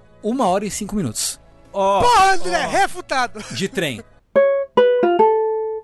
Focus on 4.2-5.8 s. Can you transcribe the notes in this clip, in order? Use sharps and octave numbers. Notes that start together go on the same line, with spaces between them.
C#5
B4
F4
A4